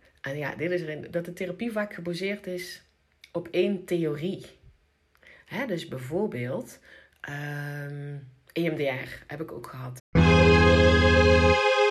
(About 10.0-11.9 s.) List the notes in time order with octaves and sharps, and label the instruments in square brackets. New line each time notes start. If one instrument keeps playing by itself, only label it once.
[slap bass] E2 G2 E3 [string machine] G#4 C5 G#5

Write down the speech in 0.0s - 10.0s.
En ja, dit is erin dat de therapie vaak gebaseerd is op één theorie. Hè, dus bijvoorbeeld, ehm, EMDR heb ik ook gehad.